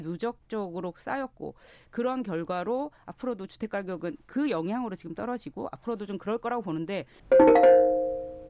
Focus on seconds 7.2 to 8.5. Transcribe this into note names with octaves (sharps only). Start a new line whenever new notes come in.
C5
D#4
A#4
F5
C5